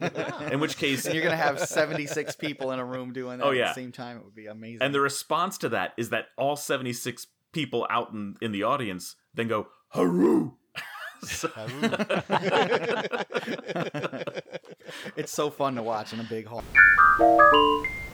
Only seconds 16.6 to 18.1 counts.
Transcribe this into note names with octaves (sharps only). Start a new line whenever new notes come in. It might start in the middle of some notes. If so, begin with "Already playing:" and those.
F6 F#6 G#6 A6 C#7 D7
D6 D#6 F6 G6
E4 A#4 D5 E5 F5
D5 D6 D#6 G#6
D4 A4 B5 C6 F7 F#7
C7